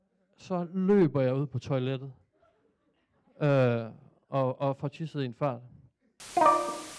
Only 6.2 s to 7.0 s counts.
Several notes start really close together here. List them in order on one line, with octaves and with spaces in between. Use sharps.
F4 D#4 D5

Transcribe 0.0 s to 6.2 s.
så løber jeg ud på toilettet. øh, og, og får tisset i en fart.